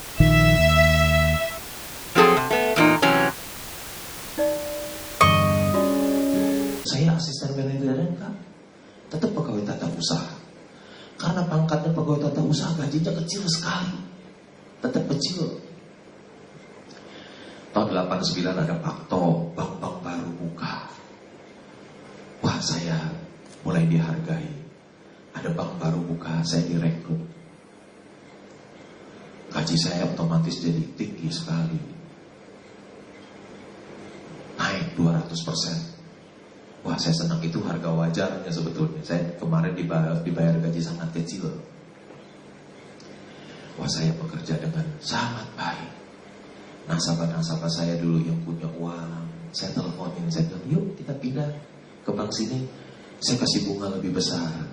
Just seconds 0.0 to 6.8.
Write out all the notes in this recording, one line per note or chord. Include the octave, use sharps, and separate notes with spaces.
A#1 D#3 F3 E5
D#2
F3 F#3 C4 G#4 A4
C3
A3 B3
E2 A#2 D#4
C3 E3 F#3 C#4
D#4 D5
E2 G2 D3 D#5 C#6
C#4 D4 F4 F#4 G#4 D5
G3 G#4 A4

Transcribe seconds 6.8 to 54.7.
Saya asisten manajer enggak. Tetap pegawai tata usaha. Karena pangkatnya pegawai tata usaha gajinya kecil sekali. Tetap kecil. Tahun 89 ada Pakto, bank-bank baru buka. Wah saya mulai dihargai. Ada bank baru buka, saya direkrut. Gaji saya otomatis jadi tinggi sekali. Naik 200 persen. Wah saya senang itu harga wajarnya sebetulnya. Saya kemarin dibayar, dibayar gaji sangat kecil. Wah saya bekerja dengan sangat baik nasabah-nasabah saya dulu yang punya uang, saya teleponin, saya bilang, yuk kita pindah ke bank sini, saya kasih bunga lebih besar,